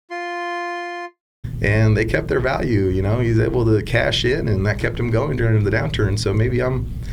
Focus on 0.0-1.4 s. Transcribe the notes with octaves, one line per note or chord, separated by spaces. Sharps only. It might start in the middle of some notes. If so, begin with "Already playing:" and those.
F4 C6